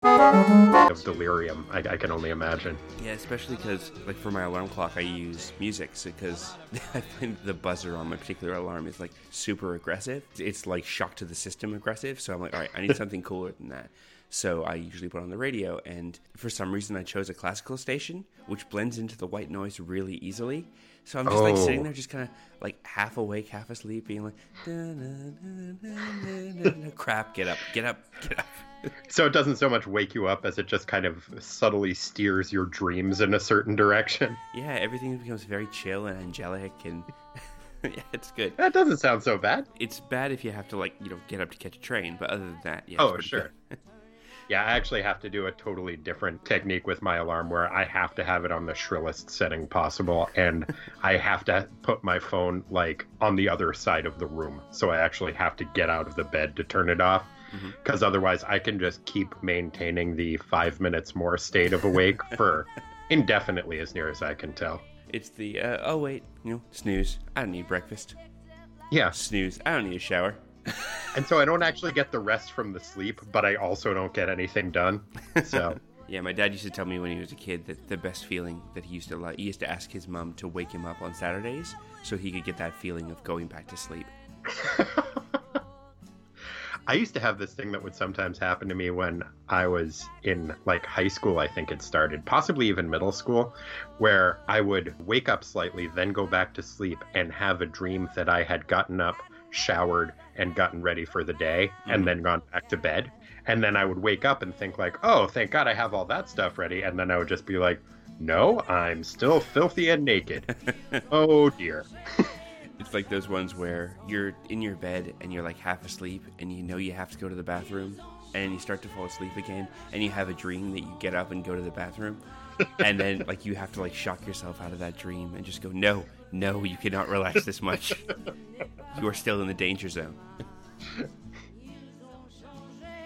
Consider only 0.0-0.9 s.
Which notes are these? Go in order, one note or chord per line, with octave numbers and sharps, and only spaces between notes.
B3 G#4
C#4 D5
G3 A4
G#3
D4 F4 F#4 C5